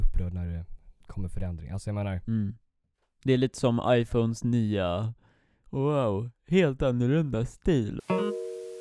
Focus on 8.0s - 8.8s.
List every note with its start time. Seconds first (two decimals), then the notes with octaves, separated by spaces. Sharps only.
8.10 F#3 F#4 A#4 D#5
8.18 G#3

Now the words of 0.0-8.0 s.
upprörd när det kommer förändring. Alltså jag menar, Mm. Det är lite som iPhones nya, wow, helt annorlunda stil.